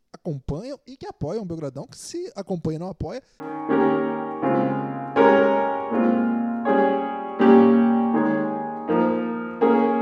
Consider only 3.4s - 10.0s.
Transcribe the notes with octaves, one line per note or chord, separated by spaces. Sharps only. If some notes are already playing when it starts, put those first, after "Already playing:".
Already playing: D#3 C#4
D#3 A#3 C#4 G4 A#4
C#3 G#3 C4 F4
G#3 C#4 G4 A#4 C#5
A#2 G#3 C4 F4
G3 C#4 G#4 C#5
A#2 G3 C#4 G4
D#3 G#3 D#4 G#4 C#5
F3 A#3 D#4
A#3 C#4 G#4